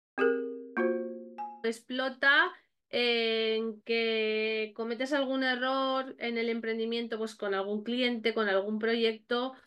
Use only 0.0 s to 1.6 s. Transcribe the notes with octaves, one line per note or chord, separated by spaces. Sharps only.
C4 G4 G#4 A#4
A#3 F4 F#4 C5
G#5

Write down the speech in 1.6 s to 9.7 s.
explota en que cometes algún error en el emprendimiento, pues con algún cliente, con algún proyecto,